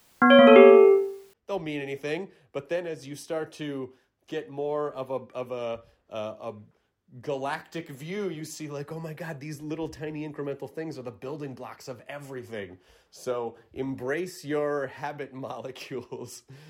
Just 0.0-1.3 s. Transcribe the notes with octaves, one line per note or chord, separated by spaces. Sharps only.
B3
C#5
A#3
A4
G4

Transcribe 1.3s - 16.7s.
They'll mean anything. But then as you start to get more of a, of a, uh, a, a galactic view, you see, like, oh my God, these little tiny incremental things are the building blocks of everything. So embrace your habit molecules.